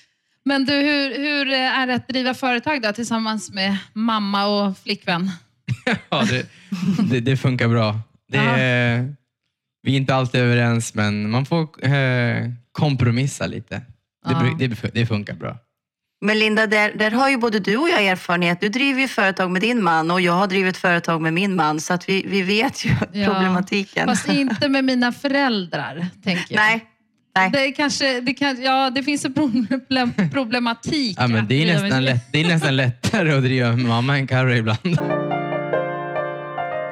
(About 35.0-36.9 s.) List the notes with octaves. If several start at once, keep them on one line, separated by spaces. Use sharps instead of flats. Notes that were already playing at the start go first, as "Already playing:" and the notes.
Already playing: D3 F3 G#3 D5
D5
F5
D5
C5
D5
F5
D#5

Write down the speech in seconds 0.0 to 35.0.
Men du, hur, hur är det att driva företag då, tillsammans med mamma och flickvän? ja, det, det, det funkar bra. Det, Ja. Vi är inte alltid överens, men man får eh, kompromissa lite. Det, Ja. det, det funkar bra. Men Linda, där, där har ju både du och jag erfarenhet. Du driver ju företag med din man och jag har drivit företag med min man. Så att vi, vi vet ju Ja. problematiken. Fast inte med mina föräldrar, tänker jag. Nej, nej. Det, är kanske, det, kan, ja, det finns en problem, problematik. Ja, men det, är nästan lätt, det är nästan lättare att driva med mamma än Carro ibland.